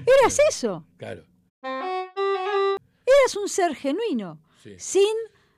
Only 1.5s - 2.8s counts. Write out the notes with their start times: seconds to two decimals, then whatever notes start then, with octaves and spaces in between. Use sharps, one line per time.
1.64 C4
1.81 F#4
2.17 G4
2.35 F#4
2.46 G#4
2.52 G4